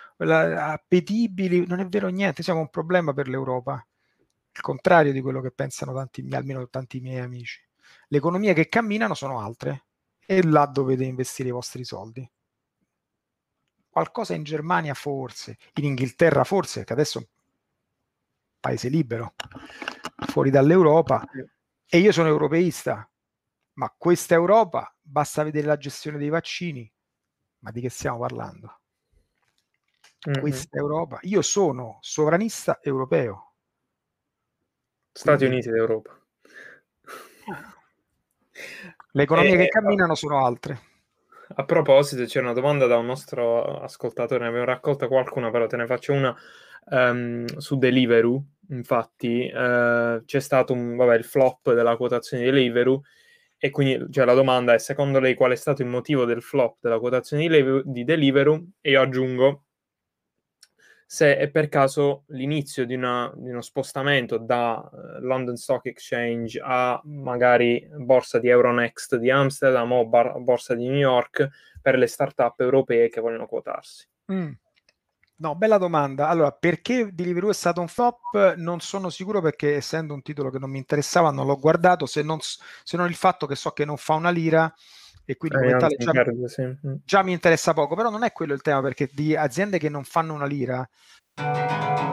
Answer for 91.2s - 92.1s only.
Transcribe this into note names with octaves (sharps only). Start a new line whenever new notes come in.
B2 D3 F#4 D5
C4 F#4 G4 A#4 E5 F5
A#2 D#3 G#3 B3 F#5 G#5
B2 D3 D4 B4 D5 F5
E3 F#3 G#3 C#4 D4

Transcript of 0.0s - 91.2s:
la, appetibili, non è vero niente, siamo un problema per l'Europa il contrario di quello che pensano tanti, almeno tanti miei amici. Le economie che camminano sono altre e là dovete investire i vostri soldi. Qualcosa in Germania forse, in Inghilterra forse, che adesso è un paese libero, fuori dall'Europa, e io sono europeista, ma questa Europa, basta vedere la gestione dei vaccini, ma di che stiamo parlando? Mm-hmm. Questa Europa, io sono sovranista europeo, Stati Uniti d'Europa. Le economie e, che camminano sono altre. A proposito, c'è una domanda da un nostro ascoltatore, ne abbiamo raccolta qualcuna, però te ne faccio una um, su Deliveroo. Infatti, uh, c'è stato un, vabbè, il flop della quotazione di Deliveroo. E quindi cioè, la domanda è: secondo lei qual è stato il motivo del flop della quotazione di, Lev- di Deliveroo? E io aggiungo se è per caso l'inizio di, una, di uno spostamento da uh, London Stock Exchange a magari borsa di Euronext di Amsterdam o bar- borsa di New York per le start-up europee che vogliono quotarsi. Mm. No, bella domanda. Allora, perché Deliveroo è stato un flop? Non sono sicuro perché essendo un titolo che non mi interessava non l'ho guardato, se non, se non il fatto che so che non fa una lira e quindi eh, tale già, perde, sì. Mm. già, mi interessa poco, però non è quello il tema perché di aziende che non fanno una lira